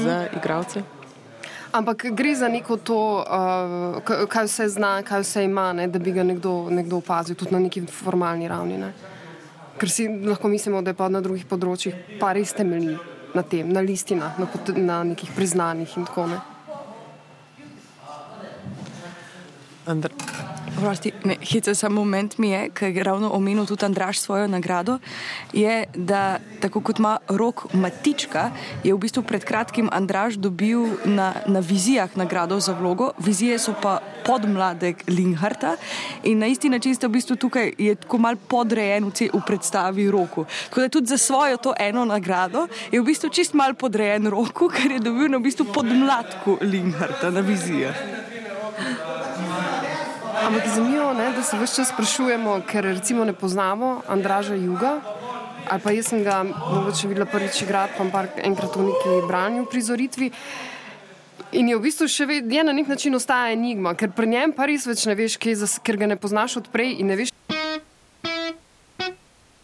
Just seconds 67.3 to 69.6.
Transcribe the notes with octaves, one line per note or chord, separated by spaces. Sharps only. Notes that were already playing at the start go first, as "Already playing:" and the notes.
D#4
E4
F#4